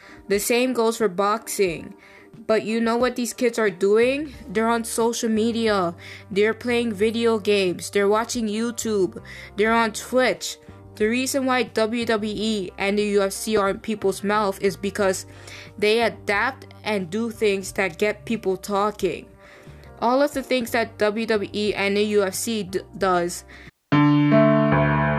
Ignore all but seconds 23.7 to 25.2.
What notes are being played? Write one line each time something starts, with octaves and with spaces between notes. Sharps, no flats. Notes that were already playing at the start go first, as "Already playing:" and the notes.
D3
A3
D2